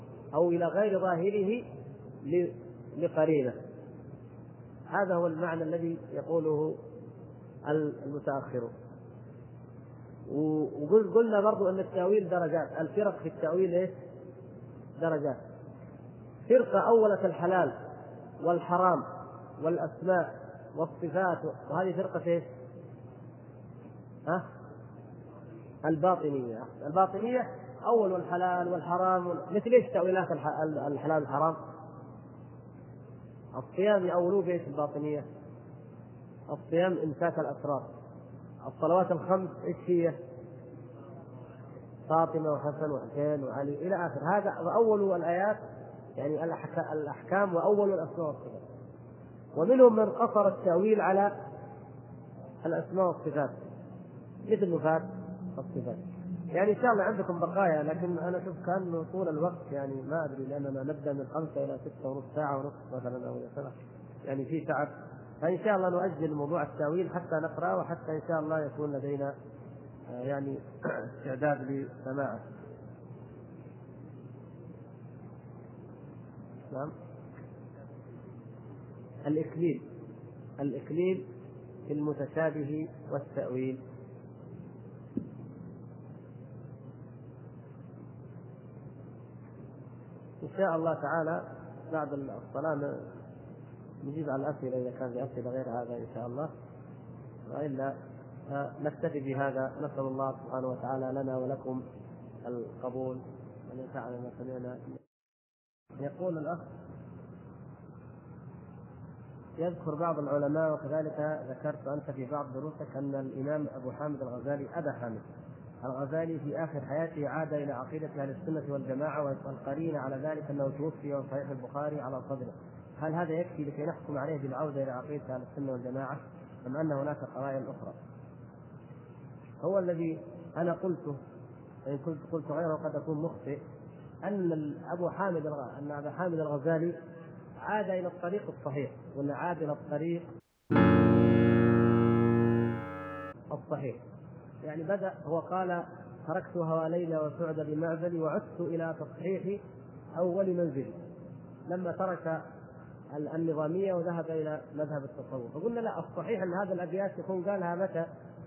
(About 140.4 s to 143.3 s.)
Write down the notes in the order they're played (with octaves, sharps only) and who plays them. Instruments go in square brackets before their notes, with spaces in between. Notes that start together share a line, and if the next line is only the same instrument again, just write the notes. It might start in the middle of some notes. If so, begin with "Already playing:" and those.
[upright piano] F#2 D3 [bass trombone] A#2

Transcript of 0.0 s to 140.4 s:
أو إلى غير ظاهره لقرينة. هذا هو المعنى الذي يقوله المتاخرون وقلنا برضو إن التأويل درجات. الفرق في التأويل إيش؟ درجات. فرقة اولت الحلال والحرام والأسماء والصفات وهذه فرقة إيش؟ ها؟ الباطنية. الباطنية أول الحلال والحرام مثل إيش تأويلات الحلال والحرام؟ الصيام يأولوه بإيش؟ الباطنية. الصيام إمساك الأسرار. الصلوات الخمس إيش هي؟ فاطمة وحسن وحسين وعلي إلى آخر. هذا أول الآيات يعني الأحكام وأول الأسماء والصفات. ومنهم من قصر التأويل على الأسماء والصفات مثل نفاة الصفات. يعني إن شاء الله عندكم بقايا لكن أنا أشوف كانه طول الوقت يعني ما أدري لأننا نبدأ من خمسة إلى ستة ونص ساعة ونصف مثلا أو سنه يعني في تعب فإن شاء الله نؤجل موضوع التأويل حتى نقرأ وحتى إن شاء الله يكون لدينا آه، يعني استعداد لسماعه. نعم. الإكليل الإكليل في المتشابه والتأويل إن شاء الله تعالى بعد الصلاة نجيب على الأسئلة إذا كان في أسئلة غير هذا إن شاء الله. وإلا نكتفي بهذا. نسأل الله سبحانه وتعالى لنا ولكم القبول وأن ينفعنا ما سمعنا. يقول الأخ يذكر بعض العلماء وكذلك ذكرت أنت في بعض دروسك أن الإمام أبو حامد الغزالي أبا حامد الغزالي في آخر حياته عاد إلى عقيدة أهل السنة والجماعة والقرين على ذلك أنه توفي وصحيح البخاري على صدره. هل هذا يكفي لكي نحكم عليه بالعودة إلى عقيدة أهل السنة والجماعة أم أن هناك قرائن أخرى؟ هو الذي أنا قلته إن كنت قلت غيره قد أكون مخطئ أن أبو حامد أن أبا حامد الغزالي عاد إلى الطريق الصحيح ولا عاد إلى الطريق